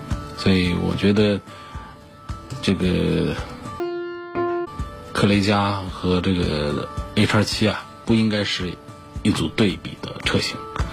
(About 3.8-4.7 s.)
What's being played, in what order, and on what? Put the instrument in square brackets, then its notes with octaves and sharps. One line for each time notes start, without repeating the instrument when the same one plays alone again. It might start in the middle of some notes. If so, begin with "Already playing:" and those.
Already playing: [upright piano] F4
F4